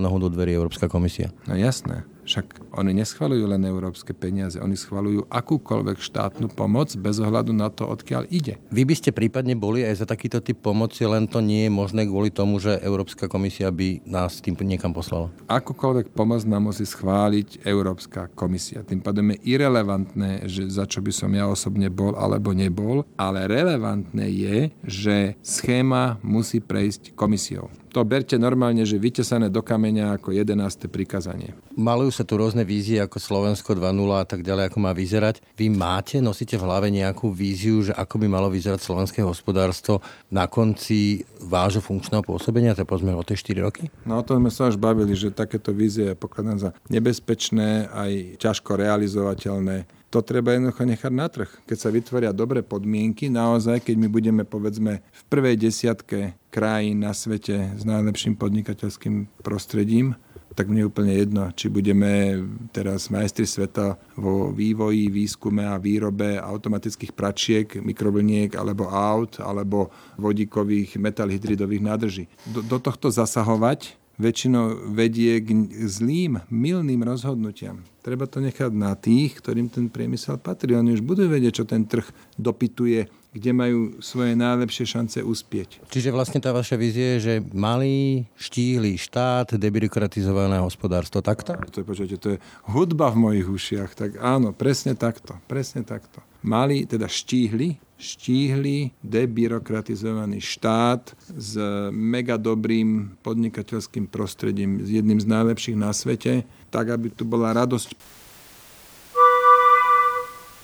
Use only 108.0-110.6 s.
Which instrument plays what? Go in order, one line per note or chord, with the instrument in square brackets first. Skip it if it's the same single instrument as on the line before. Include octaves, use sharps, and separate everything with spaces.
[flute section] B4 D6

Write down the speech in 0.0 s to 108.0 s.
nohu do dverí Európska komisia? No jasné. Však oni neschvalujú len európske peniaze, oni schvalujú akúkoľvek štátnu pomoc bez ohľadu na to, odkiaľ ide. Vy by ste prípadne boli aj za takýto typ pomoci, len to nie je možné kvôli tomu, že Európska komisia by nás tým niekam poslala. Akúkoľvek pomoc nám musí schváliť Európska komisia. Tým pádom je irrelevantné, že za čo by som ja osobne bol alebo nebol, ale relevantné je, že schéma musí prejsť komisiou to berte normálne, že vytesané do kameňa ako 11. prikazanie. Malujú sa tu rôzne vízie ako Slovensko 2.0 a tak ďalej, ako má vyzerať. Vy máte, nosíte v hlave nejakú víziu, že ako by malo vyzerať slovenské hospodárstvo na konci vášho funkčného pôsobenia, to povedzme o tie 4 roky? No o tom sme sa už bavili, že takéto vízie pokladám za nebezpečné, aj ťažko realizovateľné to treba jednoducho nechať na trh. Keď sa vytvoria dobré podmienky, naozaj, keď my budeme povedzme v prvej desiatke krajín na svete s najlepším podnikateľským prostredím, tak mne je úplne jedno, či budeme teraz majstri sveta vo vývoji, výskume a výrobe automatických pračiek, mikrovlniek alebo aut, alebo vodíkových metalhydridových nádrží. Do, do tohto zasahovať väčšinou vedie k zlým, milným rozhodnutiam. Treba to nechať na tých, ktorým ten priemysel patrí. Oni už budú vedieť, čo ten trh dopytuje, kde majú svoje najlepšie šance uspieť. Čiže vlastne tá vaša vízie je, že malý, štíhly štát, debirokratizované hospodárstvo, takto? To je, počujete, to je hudba v mojich ušiach. Tak áno, presne takto. Presne takto. Malý, teda štíhly, štíhly, debirokratizovaný štát s mega dobrým podnikateľským prostredím, s jedným z najlepších na svete, tak aby tu bola radosť